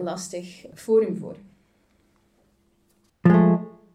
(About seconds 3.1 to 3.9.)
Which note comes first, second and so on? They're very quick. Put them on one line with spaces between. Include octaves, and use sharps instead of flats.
F3 G#3 A3